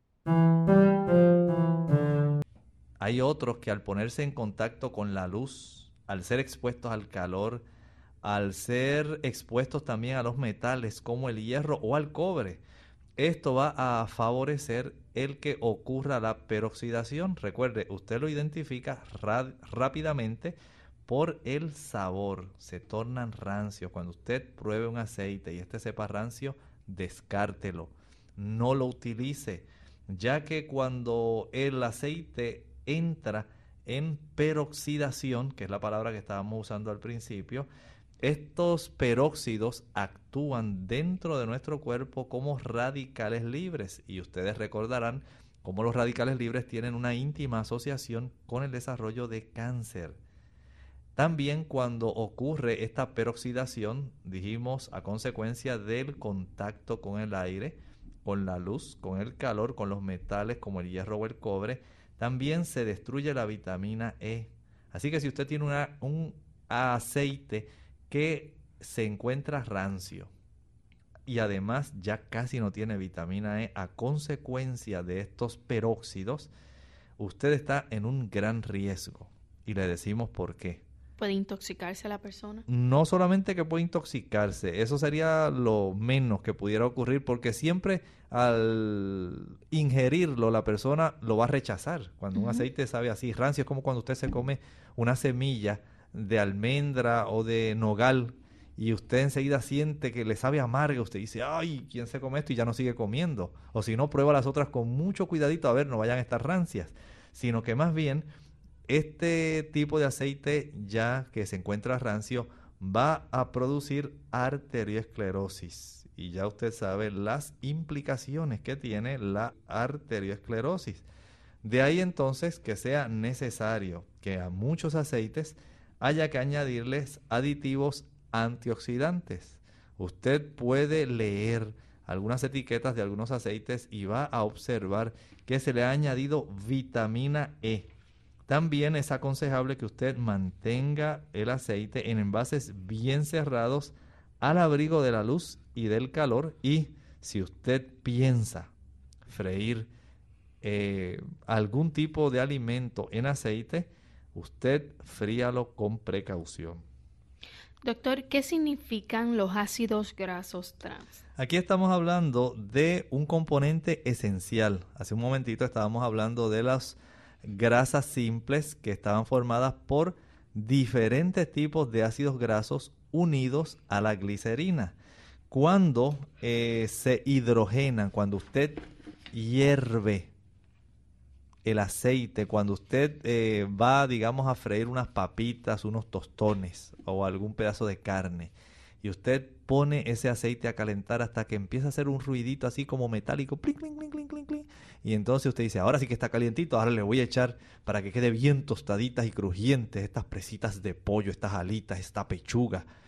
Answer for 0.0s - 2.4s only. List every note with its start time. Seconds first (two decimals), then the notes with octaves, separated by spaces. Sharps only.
0.27 E3
0.67 G3
1.07 F3
1.48 E3
1.89 D3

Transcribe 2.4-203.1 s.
Hay otros que al ponerse en contacto con la luz, al ser expuestos al calor, al ser expuestos también a los metales como el hierro o al cobre, esto va a favorecer el que ocurra la peroxidación. Recuerde, usted lo identifica rápidamente por el sabor. Se tornan rancios. Cuando usted pruebe un aceite y este sepa rancio, descártelo. No lo utilice, ya que cuando el aceite entra en peroxidación, que es la palabra que estábamos usando al principio, estos peróxidos actúan dentro de nuestro cuerpo como radicales libres y ustedes recordarán cómo los radicales libres tienen una íntima asociación con el desarrollo de cáncer. También cuando ocurre esta peroxidación, dijimos a consecuencia del contacto con el aire, con la luz, con el calor, con los metales como el hierro o el cobre, también se destruye la vitamina E. Así que si usted tiene un aceite que se encuentra rancio y además ya casi no tiene vitamina E a consecuencia de estos peróxidos, usted está en un gran riesgo. Y le decimos por qué ¿Puede intoxicarse la persona? No solamente que puede intoxicarse, eso sería lo menos que pudiera ocurrir porque siempre al ingerirlo la persona lo va a rechazar. Cuando un aceite sabe así, rancio es como cuando usted se come una semilla de almendra o de nogal y usted enseguida siente que le sabe amarga, usted dice, ay, ¿quién se come esto? Y ya no sigue comiendo. O si no, prueba las otras con mucho cuidadito, a ver, no vayan a estar rancias. Sino que más bien, este tipo de aceite ya que se encuentra rancio va a producir arteriosclerosis. Y ya usted sabe las implicaciones que tiene la arteriosclerosis. De ahí entonces que sea necesario que a muchos aceites haya que añadirles aditivos antioxidantes. Usted puede leer algunas etiquetas de algunos aceites y va a observar que se le ha añadido vitamina E. También es aconsejable que usted mantenga el aceite en envases bien cerrados al abrigo de la luz y del calor y si usted piensa freír eh, algún tipo de alimento en aceite, usted fríalo con precaución. Doctor, ¿qué significan los ácidos grasos trans? Aquí estamos hablando de un componente esencial. Hace un momentito estábamos hablando de las grasas simples que estaban formadas por diferentes tipos de ácidos grasos unidos a la glicerina. Cuando eh, se hidrogenan, cuando usted hierve el aceite, cuando usted eh, va, digamos, a freír unas papitas, unos tostones o algún pedazo de carne, y usted pone ese aceite a calentar hasta que empieza a hacer un ruidito así como metálico, y entonces usted dice, ahora sí que está calientito, ahora le voy a echar para que quede bien tostaditas y crujientes estas presitas de pollo, estas alitas, esta pechuga,